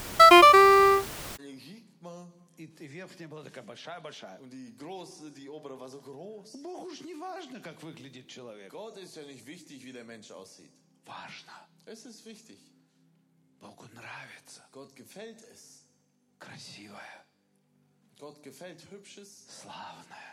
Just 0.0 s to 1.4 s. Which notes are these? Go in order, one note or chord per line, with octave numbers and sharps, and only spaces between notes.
E5
F4
D5
G4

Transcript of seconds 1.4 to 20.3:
nicht sichtbar. и, и верхняя была такая большая-большая. Und die große, die obere war so groß. Богу уж не важно, как выглядит человек. Gott ist ja nicht wichtig, wie der Mensch aussieht. Важно. Es ist wichtig. Богу нравится Gott gefällt es. красивое, Gott gefällt Hübsches, славное.